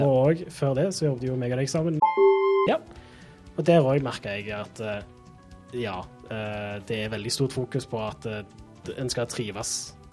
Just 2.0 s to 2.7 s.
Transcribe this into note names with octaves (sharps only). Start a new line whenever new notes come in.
A5 C6
G4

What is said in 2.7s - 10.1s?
Ja. Og der òg merka jeg at eh, ja, eh, det er veldig stort fokus på at eh, en skal trives på